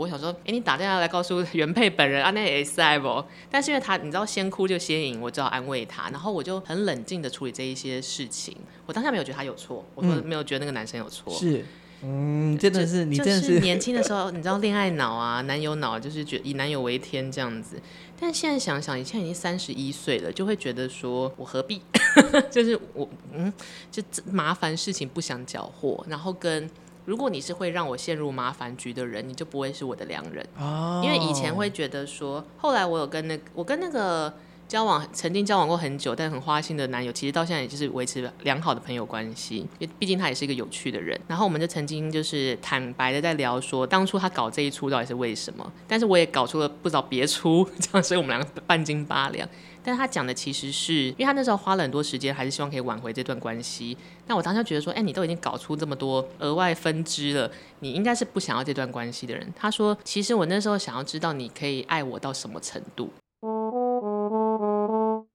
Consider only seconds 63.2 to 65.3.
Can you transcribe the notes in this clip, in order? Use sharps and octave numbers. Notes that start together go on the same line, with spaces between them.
A3
B3
G#3
A3
G#3
A3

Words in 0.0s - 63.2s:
我想说，哎，你打电话来告诉原配本人啊，那也是不？但是因为他你知道先哭就先赢，我只好安慰他，然后我就很冷静的处理这一些事情。我当下没有觉得他有错，我说没有觉得那个男生有错。是。嗯，真的是你真的是，是年轻的时候，你知道恋爱脑啊，男友脑，就是觉得以男友为天这样子。但现在想想，以前已经三十一岁了，就会觉得说我何必？就是我嗯，就麻烦事情不想搅和。然后跟如果你是会让我陷入麻烦局的人，你就不会是我的良人。哦。因为以前会觉得说，后来我有跟那个，我跟那个。交往曾经交往过很久，但很花心的男友，其实到现在也就是维持良好的朋友关系，因为毕竟他也是一个有趣的人。然后我们就曾经就是坦白的在聊说，当初他搞这一出到底是为什么？但是我也搞出了不少别出， 这样，所以我们两个半斤八两。但是他讲的其实是，因为他那时候花了很多时间，还是希望可以挽回这段关系。那我当时觉得说，哎、欸，你都已经搞出这么多额外分支了，你应该是不想要这段关系的人。他说，其实我那时候想要知道你可以爱我到什么程度。